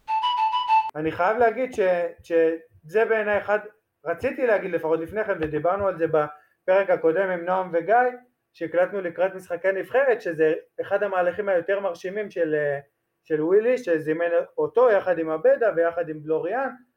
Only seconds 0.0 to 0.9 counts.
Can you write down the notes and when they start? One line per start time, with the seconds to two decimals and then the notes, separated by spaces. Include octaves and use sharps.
0.08 A5
0.22 B5
0.37 A5
0.52 B5
0.68 A5